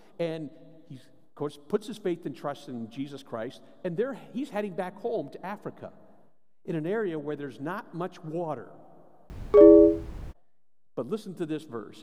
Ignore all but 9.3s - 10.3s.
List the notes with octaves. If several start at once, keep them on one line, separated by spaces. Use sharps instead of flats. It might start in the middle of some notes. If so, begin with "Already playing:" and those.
E4 G#4 D5